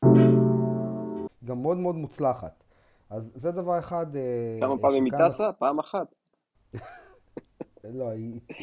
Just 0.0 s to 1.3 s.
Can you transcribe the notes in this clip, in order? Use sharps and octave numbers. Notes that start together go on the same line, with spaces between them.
C3 F#3 A3 D#4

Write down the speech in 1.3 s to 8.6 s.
גם מאוד מאוד מוצלחת. אז זה דבר אחד... כמה פעמים היא טסה? פעם אחת. לא,